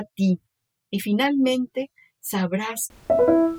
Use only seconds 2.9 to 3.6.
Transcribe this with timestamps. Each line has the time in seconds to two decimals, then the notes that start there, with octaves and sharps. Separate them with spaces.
3.10 E5
3.19 B4
3.28 E4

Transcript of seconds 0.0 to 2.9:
ti y finalmente sabrás